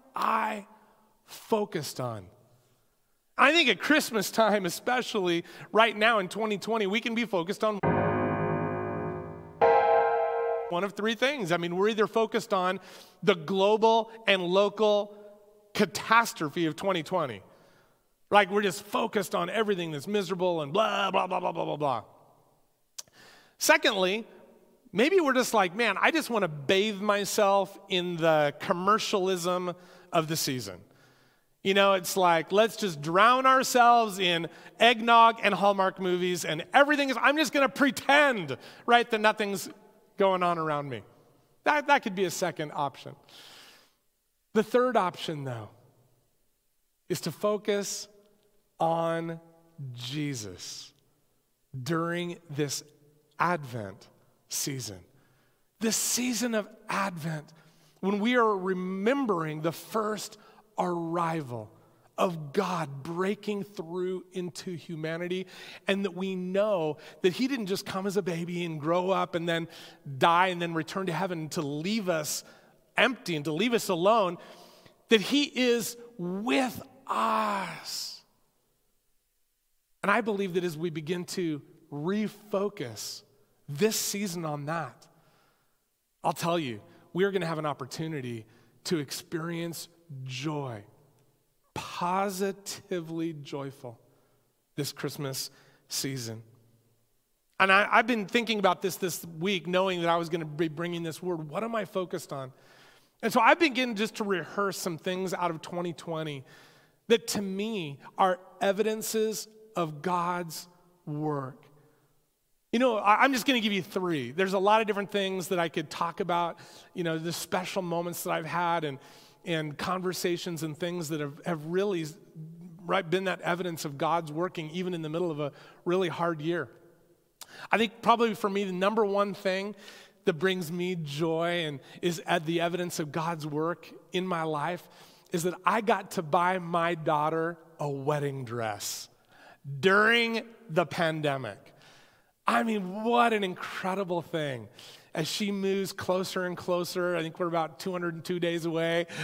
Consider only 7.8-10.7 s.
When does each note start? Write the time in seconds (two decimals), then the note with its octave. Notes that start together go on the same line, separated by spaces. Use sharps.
7.83 G#1 E2
9.61 A#4 C5 E5 F5 G5 G#5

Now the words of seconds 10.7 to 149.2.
one of three things. I mean, we're either focused on the global and local catastrophe of 2020. Like we're just focused on everything that's miserable and blah, blah, blah, blah, blah, blah, blah. Secondly, maybe we're just like, man, I just want to bathe myself in the commercialism of the season. You know, it's like, let's just drown ourselves in eggnog and Hallmark movies, and everything is, I'm just going to pretend, right, that nothing's going on around me. That, that could be a second option. The third option, though, is to focus on Jesus during this Advent season. This season of Advent, when we are remembering the first arrival of God breaking through into humanity, and that we know that He didn't just come as a baby and grow up and then die and then return to heaven to leave us empty and to leave us alone, that He is with us. And I believe that as we begin to refocus this season on that, I'll tell you, we're going to have an opportunity to experience joy, positively joyful this Christmas season. And I, have been thinking about this this week, knowing that I was going to be bringing this word. What am I focused on? And so I've begun just to rehearse some things out of 2020 that to me are evidences of God's work. You know, I'm just going to give you three. There's a lot of different things that I could talk about, you know, the special moments that I've had and, and conversations and things that have, have really right, been that evidence of God's working even in the middle of a really hard year. I think probably for me, the number one thing that brings me joy and is at the evidence of God's work in my life is that I got to buy my daughter a wedding dress during the pandemic. I mean, what an incredible thing as she moves closer and closer. I think we're about 202 days away